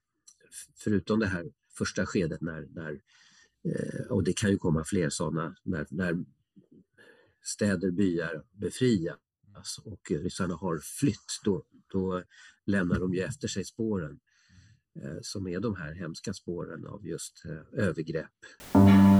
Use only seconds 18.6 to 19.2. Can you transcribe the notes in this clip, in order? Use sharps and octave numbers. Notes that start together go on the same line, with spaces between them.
G2